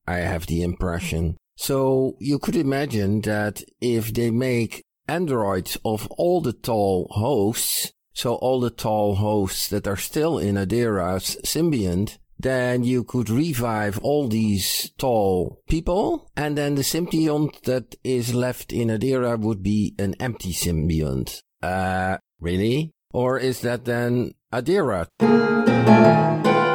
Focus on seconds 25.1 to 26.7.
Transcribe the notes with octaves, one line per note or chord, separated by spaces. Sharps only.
D2 A#3 G#4
F2 A#2 C4
G#2 A3 F4 D5 E5 G#5
D#3
F4 B4 F#5 G5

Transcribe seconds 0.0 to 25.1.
I have the impression. So you could imagine that if they make androids of all the Tal hosts, so all the Tal hosts that are still in Adira's symbiont, then you could revive all these Tal people, and then the symbiont that is left in Adira would be an empty symbiont. Uh, really? Or is that then Adira